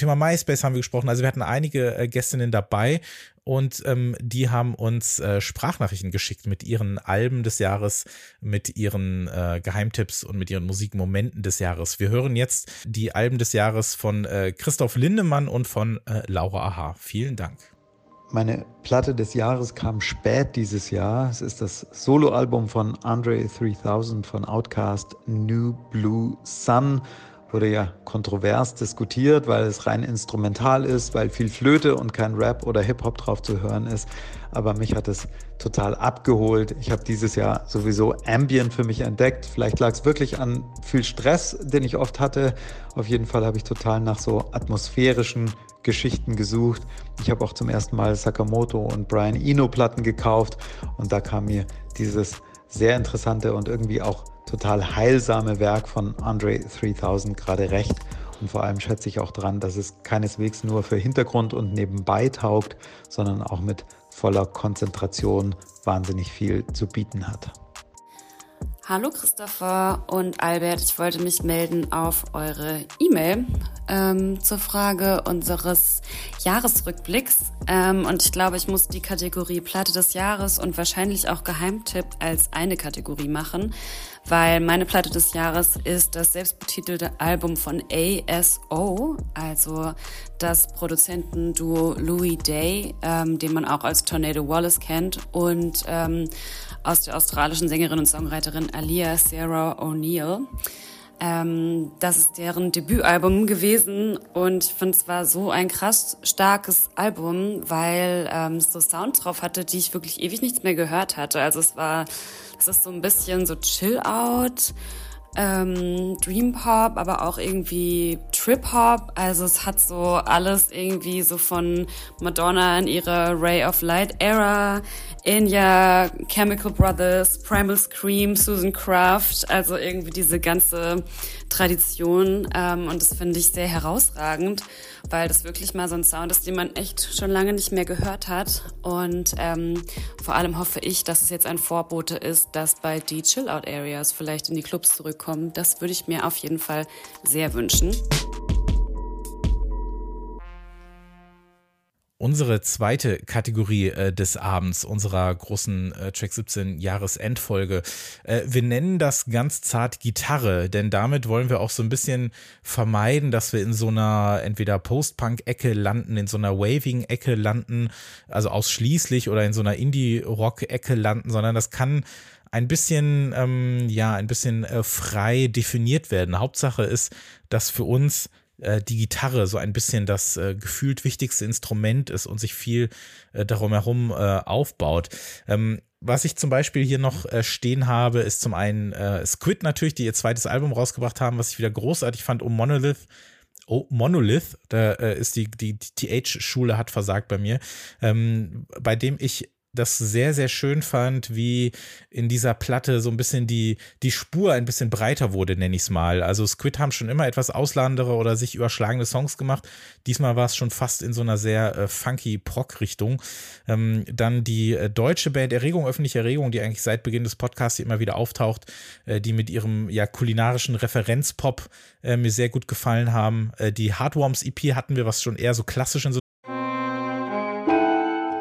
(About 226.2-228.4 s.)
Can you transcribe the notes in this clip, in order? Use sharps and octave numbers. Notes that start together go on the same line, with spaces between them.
B2 C4
G#3
E4 A4 F#5 G5 D#7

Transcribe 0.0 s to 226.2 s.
Thema MySpace haben wir gesprochen. Also wir hatten einige äh, Gästinnen dabei und ähm, die haben uns äh, Sprachnachrichten geschickt mit ihren Alben des Jahres, mit ihren äh, Geheimtipps und mit ihren Musikmomenten des Jahres. Wir hören jetzt die Alben des Jahres von äh, Christoph Lindemann und von äh, Laura Aha. Vielen Dank. Meine Platte des Jahres kam spät dieses Jahr. Es ist das Soloalbum von Andre 3000 von Outcast New Blue Sun. Wurde ja kontrovers diskutiert, weil es rein instrumental ist, weil viel Flöte und kein Rap oder Hip-Hop drauf zu hören ist. Aber mich hat es total abgeholt. Ich habe dieses Jahr sowieso Ambient für mich entdeckt. Vielleicht lag es wirklich an viel Stress, den ich oft hatte. Auf jeden Fall habe ich total nach so atmosphärischen Geschichten gesucht. Ich habe auch zum ersten Mal Sakamoto und Brian Eno Platten gekauft und da kam mir dieses sehr interessante und irgendwie auch total heilsame Werk von Andre 3000 gerade recht. Und vor allem schätze ich auch dran, dass es keineswegs nur für Hintergrund und nebenbei taugt, sondern auch mit voller Konzentration wahnsinnig viel zu bieten hat. Hallo Christopher und Albert, ich wollte mich melden auf eure E-Mail ähm, zur Frage unseres Jahresrückblicks. Ähm, und ich glaube, ich muss die Kategorie Platte des Jahres und wahrscheinlich auch Geheimtipp als eine Kategorie machen, weil meine Platte des Jahres ist das selbstbetitelte Album von ASO, also das Produzentenduo Louis Day, ähm, den man auch als Tornado Wallace kennt, und ähm, aus der australischen Sängerin und Songwriterin Alia Sarah O'Neill. Ähm, das ist deren Debütalbum gewesen und ich finde, es war so ein krass starkes Album, weil ähm, es so Sounds drauf hatte, die ich wirklich ewig nichts mehr gehört hatte. Also es war, es ist so ein bisschen so Chill-Out, ähm, Dream Pop, aber auch irgendwie Trip Hop. Also es hat so alles irgendwie so von Madonna in ihrer Ray of Light Era, Enya, Chemical Brothers, Primal Scream, Susan Kraft. Also irgendwie diese ganze Tradition. Ähm, und das finde ich sehr herausragend, weil das wirklich mal so ein Sound ist, den man echt schon lange nicht mehr gehört hat. Und ähm, vor allem hoffe ich, dass es jetzt ein Vorbote ist, dass bald die Chill-Out-Areas vielleicht in die Clubs zurückkommen. Das würde ich mir auf jeden Fall sehr wünschen. Unsere zweite Kategorie äh, des Abends, unserer großen äh, Track 17 Jahresendfolge. Äh, wir nennen das ganz zart Gitarre, denn damit wollen wir auch so ein bisschen vermeiden, dass wir in so einer entweder Post-Punk-Ecke landen, in so einer Waving-Ecke landen, also ausschließlich oder in so einer Indie-Rock-Ecke landen, sondern das kann ein bisschen, ähm, ja, ein bisschen äh, frei definiert werden. Hauptsache ist, dass für uns äh, die Gitarre so ein bisschen das äh, gefühlt wichtigste Instrument ist und sich viel äh, darum herum äh, aufbaut. Ähm, was ich zum Beispiel hier noch äh, stehen habe, ist zum einen Squid natürlich, die ihr zweites Album rausgebracht haben, was ich wieder großartig fand, um Monolith. Oh, Monolith, da äh, ist die, die, die TH-Schule hat versagt bei mir, ähm, bei dem ich das sehr, sehr schön fand, wie in dieser Platte so ein bisschen die, die Spur ein bisschen breiter wurde, nenne ich es mal. Also Squid haben schon immer etwas auslandere oder sich überschlagende Songs gemacht. Diesmal war es schon fast in so einer sehr äh, funky Proc-Richtung. Ähm, dann die äh, deutsche Band Erregung, öffentliche Erregung, die eigentlich seit Beginn des Podcasts immer wieder auftaucht, äh, die mit ihrem ja kulinarischen Referenzpop äh, mir sehr gut gefallen haben. Äh, die Hardworms EP hatten wir, was schon eher so klassisch in so